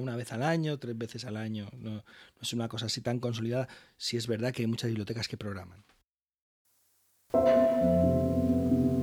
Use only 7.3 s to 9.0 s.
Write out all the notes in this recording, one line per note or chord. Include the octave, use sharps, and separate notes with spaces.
B3 C5 E5
B3
F2
C3
B3
B3
C3